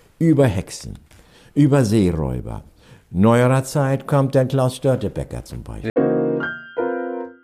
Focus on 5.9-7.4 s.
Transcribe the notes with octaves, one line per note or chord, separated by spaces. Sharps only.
C#3 E3 A#3 D#4 F#4 C5
F6 G6
C4 F4 A#4 B4